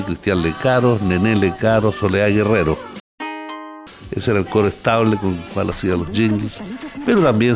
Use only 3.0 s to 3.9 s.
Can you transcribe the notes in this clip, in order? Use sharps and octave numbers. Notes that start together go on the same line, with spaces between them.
D#4 G#4
C6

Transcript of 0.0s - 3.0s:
Cristian Lecaro, Nené Lecaro, Soledad Guerrero.